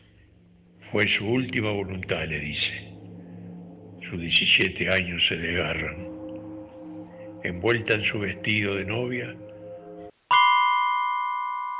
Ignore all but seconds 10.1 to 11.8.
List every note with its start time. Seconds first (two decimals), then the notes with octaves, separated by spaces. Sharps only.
10.31 B5 C6 D6 F#6 C7 G7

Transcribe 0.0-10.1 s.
Fue su última voluntad, le dice. Sus 17 años se desgarran. Envuelta en su vestido de novia,